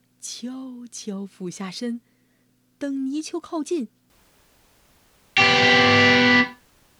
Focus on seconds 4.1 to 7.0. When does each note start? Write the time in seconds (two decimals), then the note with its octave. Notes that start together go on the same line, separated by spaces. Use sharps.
5.38 B3 G4